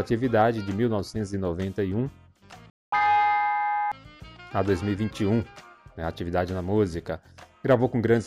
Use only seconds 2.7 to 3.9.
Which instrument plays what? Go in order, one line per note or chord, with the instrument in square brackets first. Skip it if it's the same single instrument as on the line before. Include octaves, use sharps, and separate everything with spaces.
[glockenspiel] G#5 B5 D#6 G6 A6 C7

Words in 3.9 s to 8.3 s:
a 2021, né, atividade na música. Gravou com grandes